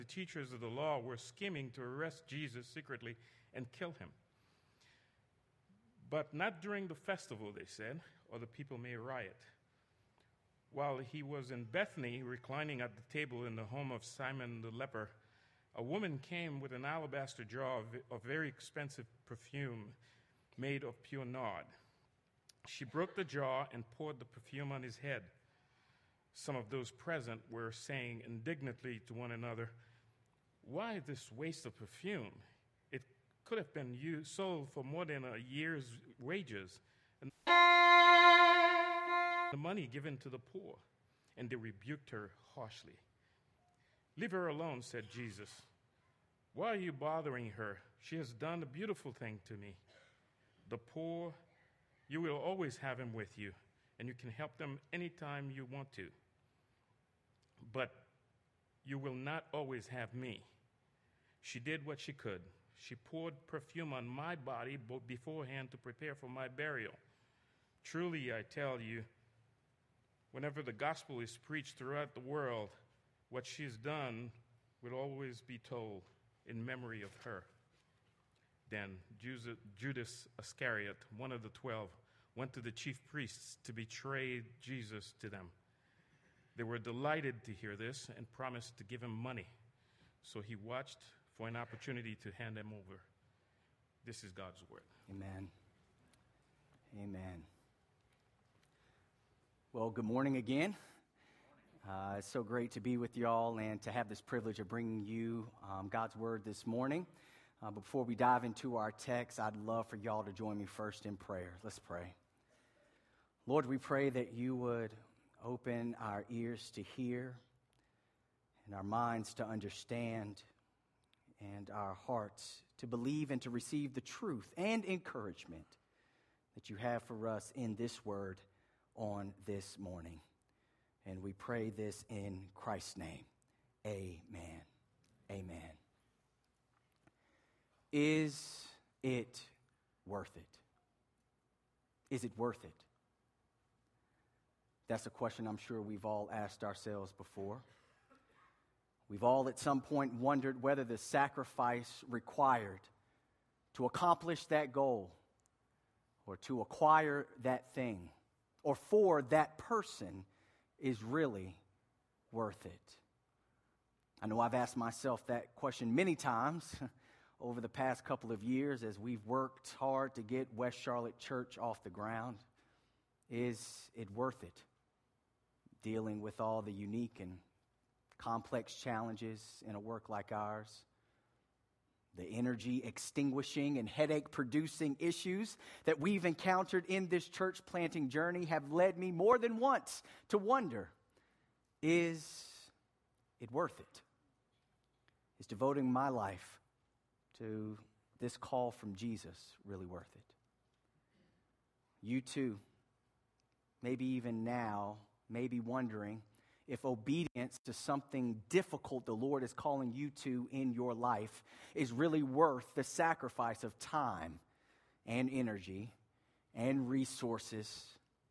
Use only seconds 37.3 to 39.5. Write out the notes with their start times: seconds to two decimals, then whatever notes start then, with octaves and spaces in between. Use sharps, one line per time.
37.47 F4
39.07 F4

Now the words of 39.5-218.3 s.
the money given to the poor and they rebuked her harshly. Leave her alone, said Jesus. Why are you bothering her? She has done a beautiful thing to me. The poor, you will always have them with you, and you can help them anytime you want to. But you will not always have me. She did what she could. She poured perfume on my body beforehand to prepare for my burial. Truly, I tell you, whenever the gospel is preached throughout the world, what she's done will always be told in memory of her. Then Judas Iscariot, one of the twelve, went to the chief priests to betray Jesus to them. They were delighted to hear this and promised to give him money. So he watched for an opportunity to hand him over. This is God's word. Amen. Amen. Well, good morning again. Uh, it's so great to be with y'all and to have this privilege of bringing you um, God's word this morning. Uh, before we dive into our text, I'd love for y'all to join me first in prayer. Let's pray. Lord, we pray that you would open our ears to hear and our minds to understand and our hearts to believe and to receive the truth and encouragement that you have for us in this word on this morning. And we pray this in Christ's name. Amen. Amen. Is it worth it? Is it worth it? That's a question I'm sure we've all asked ourselves before. We've all at some point wondered whether the sacrifice required to accomplish that goal or to acquire that thing or for that person is really worth it? I know I've asked myself that question many times over the past couple of years as we've worked hard to get West Charlotte Church off the ground. Is it worth it? Dealing with all the unique and complex challenges in a work like ours the energy extinguishing and headache producing issues that we've encountered in this church planting journey have led me more than once to wonder is it worth it? Is devoting my life to this call from Jesus really worth it? You too, maybe even now, may be wondering if obedience to something difficult the Lord is calling you to in your life is really worth the sacrifice of time and energy and resources